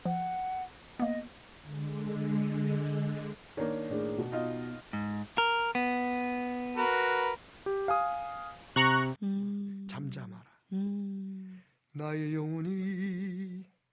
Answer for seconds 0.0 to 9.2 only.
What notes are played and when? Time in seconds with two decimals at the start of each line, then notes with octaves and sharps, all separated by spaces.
0.06 F3 F#5
0.99 A#3 B3 D#5
1.62 D3 G#3
3.57 D#3 A#3 D4 C#5
3.90 A2 D4 G#4
4.18 B2
4.32 B3 D#4 F4 D#5
4.93 G#2
5.38 A#4
5.75 B3
6.77 F#4 A#4 B4
7.66 G4
7.88 F5 G#5 D#6
8.76 C3 A#5 C#6 F#6